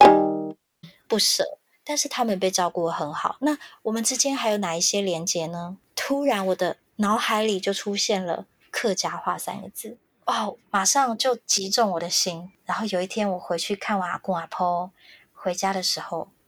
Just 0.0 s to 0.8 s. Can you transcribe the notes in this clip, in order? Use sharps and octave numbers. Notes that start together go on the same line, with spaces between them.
D#3 G3 G#5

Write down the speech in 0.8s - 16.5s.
不舍。嗯、但是他们被照顾得很好，那我们之间还有哪一些连接呢？突然，我的脑海里就出现了客家话三个字。哦，马上就击中我的心。然后有一天我回去看完阿公阿婆，回家的时候，